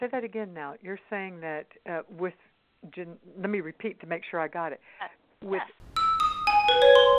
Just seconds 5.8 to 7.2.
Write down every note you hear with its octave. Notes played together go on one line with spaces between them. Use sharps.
E6
D#6
G#5
B4
C#5
C6